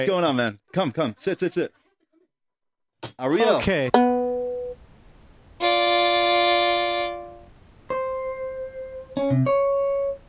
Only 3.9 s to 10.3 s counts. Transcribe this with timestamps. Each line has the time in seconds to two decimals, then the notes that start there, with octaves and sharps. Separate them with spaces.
3.94 B3
5.61 F4 D5
7.90 C5
9.17 C#4
9.30 C3
9.46 C#5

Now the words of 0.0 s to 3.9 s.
What's going on, man? Come, come, sit, sit, sit. Ariel, Okay.